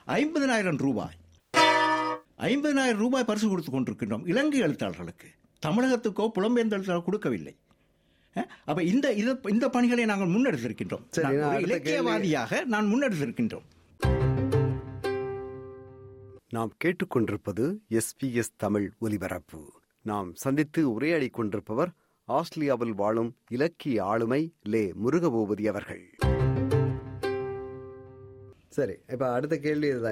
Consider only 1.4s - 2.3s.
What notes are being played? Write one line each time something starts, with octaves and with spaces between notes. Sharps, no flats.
B2 D#4 D5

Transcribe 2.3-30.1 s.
ஐம்பதனாயிரம் ரூபாய் பரிசு கொடுத்து கொண்டிருக்கின்றோம் இலங்கை எழுத்தாளர்களுக்கு. தமிழகத்துக்கோ புலம்பெயர்ந்த எழுத்தாளர் கொடுக்கவில்லை. அப்ப இந்த இந்த பணிகளை நாங்கள் முன்னெடுத்திருக்கின்றோம். இலக்கியவாதியாக நான் முன்னெடுத்திருக்கின்றோம். நாம் கேட்டுக்கொண்டிருப்பது எஸ்பிஎஸ் தமிழ் ஒலிபரப்பு. நாம் சந்தித்து உரையாடி கொண்டிருப்பவர் ஆஸ்திரேலியாவில் வாழும் இலக்கிய ஆளுமை லே முருகபூபதி அவர்கள். சரி இப்ப அடுத்த கேள்வி இதுதான்.